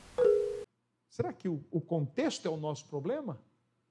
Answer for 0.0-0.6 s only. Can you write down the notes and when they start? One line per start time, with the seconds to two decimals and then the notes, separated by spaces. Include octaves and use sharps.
0.18 B4
0.21 A#4
0.25 G#4